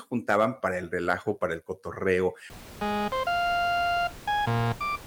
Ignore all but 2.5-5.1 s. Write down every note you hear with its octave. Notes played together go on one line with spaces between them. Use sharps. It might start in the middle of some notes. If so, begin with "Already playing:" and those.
G#3
C5
F5
G#5
A#2
D6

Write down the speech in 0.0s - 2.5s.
juntaban para el relajo, para el cotorreo,